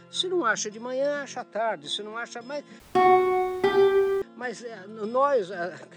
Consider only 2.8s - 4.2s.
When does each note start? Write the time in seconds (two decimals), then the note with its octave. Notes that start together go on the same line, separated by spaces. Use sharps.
2.95 F#4
3.64 G4